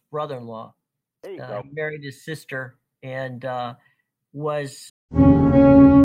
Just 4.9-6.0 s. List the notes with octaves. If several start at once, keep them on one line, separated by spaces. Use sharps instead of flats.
F1 D#2 C#3 C#4
C#4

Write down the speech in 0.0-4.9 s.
brother-in-law. There you Uh, go. he married his sister and uh, was